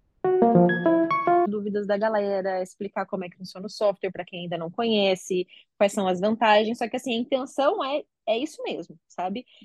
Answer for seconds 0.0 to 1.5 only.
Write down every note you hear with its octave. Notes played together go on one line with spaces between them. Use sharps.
F#4
A#3
F3
G#6
E4
C#6
F4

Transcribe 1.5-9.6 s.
dúvidas da galera, explicar como é que funciona o software para quem ainda não conhece, quais são as vantagens. Só que assim, a intenção é, é isso mesmo, sabe?